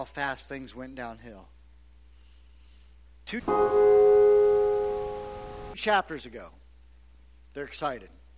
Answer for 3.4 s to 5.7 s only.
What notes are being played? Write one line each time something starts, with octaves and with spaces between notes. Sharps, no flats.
F#4 G#4 C5 F#5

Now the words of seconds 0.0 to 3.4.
fast things went downhill. Two